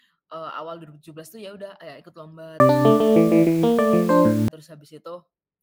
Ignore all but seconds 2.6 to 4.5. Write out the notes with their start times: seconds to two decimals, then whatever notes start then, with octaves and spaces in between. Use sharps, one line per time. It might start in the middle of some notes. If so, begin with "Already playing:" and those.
Already playing: C3 D5
2.69 D4
2.85 A3
3.00 A3
3.16 E3
3.32 E3
3.47 E3
3.63 A#3
3.78 A3 D5
3.93 F3
4.09 D4 C5
4.25 A2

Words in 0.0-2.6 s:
uh, awal 2017 tuh ya udah ya ikut lomba.